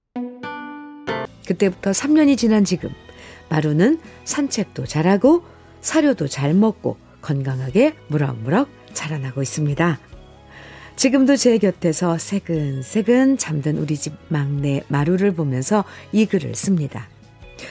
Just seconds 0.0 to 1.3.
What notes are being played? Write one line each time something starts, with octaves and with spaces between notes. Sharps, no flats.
B3
D4
G#1 C3 A3 A#4